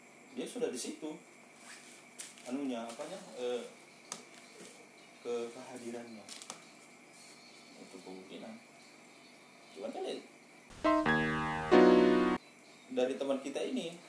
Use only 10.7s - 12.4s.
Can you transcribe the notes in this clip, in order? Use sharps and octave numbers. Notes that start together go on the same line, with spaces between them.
D#4 E5 C6
D#2 G#6
F#3 B3 D4 D#4 F4 F#4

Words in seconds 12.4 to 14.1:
dari teman kita ini